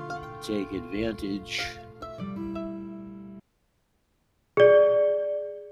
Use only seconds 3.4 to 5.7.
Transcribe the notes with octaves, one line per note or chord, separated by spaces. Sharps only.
G#4 D5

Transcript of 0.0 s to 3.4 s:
take advantage